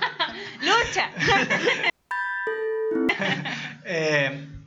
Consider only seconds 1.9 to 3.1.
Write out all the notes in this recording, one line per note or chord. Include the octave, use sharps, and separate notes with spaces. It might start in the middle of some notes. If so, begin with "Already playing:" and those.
B5 G6 A6
A4
C4 D#4 E4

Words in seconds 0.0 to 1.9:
¡Lucha!